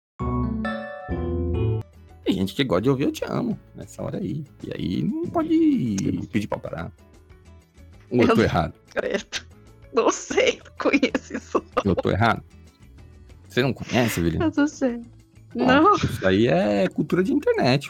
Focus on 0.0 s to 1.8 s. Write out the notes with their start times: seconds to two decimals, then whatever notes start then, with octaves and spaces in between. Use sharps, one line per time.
0.19 C#2 B2 F#3 C#6
0.43 A3
0.65 C#5 D5 F#5 E6 A6
1.09 B1 E2 F#3 C4 F4 B4
1.54 A2 F#4 A4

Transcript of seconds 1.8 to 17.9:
Tem gente que gosta de ouvir eu te amo nessa hora aí. E aí não pode pedir pra parar. Ou eu, tô errado? Credo. Não sei, não conheço isso. Eu tô errado? Você não conhece, Evelyn? Eu não sei. Bom, Não. Isso aí é cultura de internet.